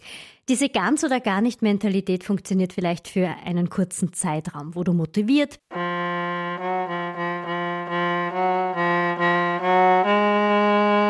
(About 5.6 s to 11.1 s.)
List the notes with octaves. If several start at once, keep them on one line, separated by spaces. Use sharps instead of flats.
F3
F#3
F3
F3
F3
F3
F#3
F3
F3
F#3
G#3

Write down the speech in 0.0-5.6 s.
Diese ganz oder gar nicht Mentalität funktioniert vielleicht für einen kurzen Zeitraum, wo du motiviert